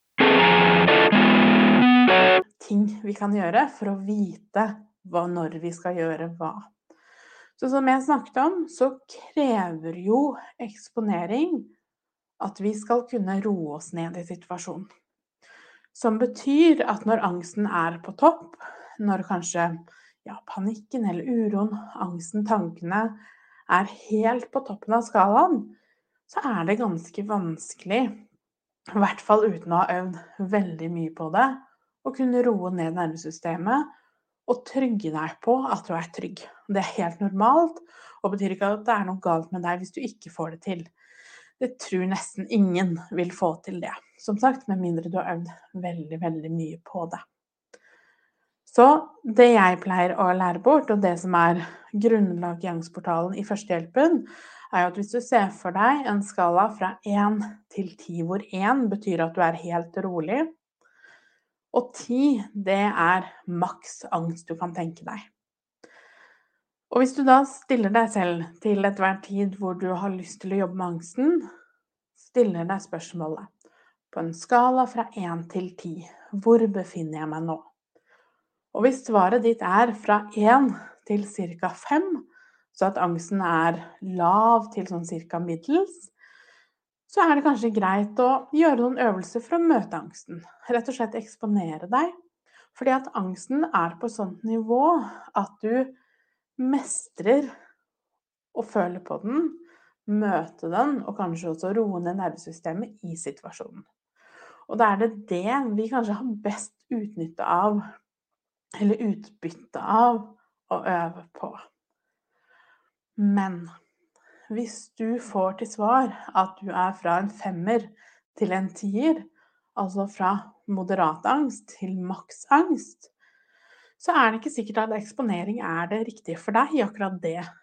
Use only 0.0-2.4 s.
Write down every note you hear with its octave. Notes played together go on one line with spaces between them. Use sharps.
C4 G#4 A4 B4
F2 G#4 A#5
D4 E4 F4 A4 D5 D#5
G#3 B3 F4
B3
F#4 A4 C#5 F5 F#5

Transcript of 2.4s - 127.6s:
ting vi kan gjøre for å vite hva, når vi skal gjøre hva. Så som jeg snakket om, så krever jo eksponering at vi skal kunne roe oss ned i situasjonen. Som betyr at når angsten er på topp, når kanskje ja, panikken eller uroen, angsten, tankene er helt på toppen av skalaen, så er det ganske vanskelig, i hvert fall uten å ha øvd veldig mye på det, å kunne roe ned nervesystemet og trygge deg på at du er trygg. Det er helt normalt og betyr ikke at det er noe galt med deg hvis du ikke får det til. Det tror nesten ingen vil få til det, som sagt, med mindre du har øvd veldig, veldig mye på det. Så det jeg pleier å lære bort, og det som er grunnlaget i angstportalen i førstehjelpen, er at hvis du ser for deg en skala fra 1 til 10, hvor 1 betyr at du er helt rolig, og 10 det er maks angst du kan tenke deg. Og hvis du da stiller deg selv til ethver tid hvor du har lyst til å jobbe med angsten, stiller deg spørsmålet på en skala fra 1 til 10, hvor befinner jeg meg nå? Og hvis svaret ditt er fra 1 til ca. 5, så at angsten er lav til sånn cirka middels, så er det kanskje greit å gjøre noen øvelser for å møte angsten. Rett og slett eksponere deg. Fordi at angsten er på et sånt nivå at du mestrer å føle på den, møte den, og kanskje også roe ned nervesystemet i situasjonen. Og da er det det vi kanskje har best utnytte av, eller utbytte av, å øve på. Men hvis du får til svar at du er fra en femmer til en tier, altså fra moderat angst til maksangst, så er det ikke sikkert at eksponering er det riktige for deg i akkurat det